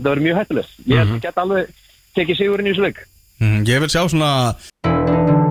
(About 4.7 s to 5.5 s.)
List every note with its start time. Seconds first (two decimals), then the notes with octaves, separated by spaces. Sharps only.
4.84 E1 E4
5.07 D4
5.12 D#4
5.27 D3 G3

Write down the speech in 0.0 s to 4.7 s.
að það verður mjög hættilegur, ég held að geta alveg tekið sigurinn í leik. Mm, ég vil sjá svona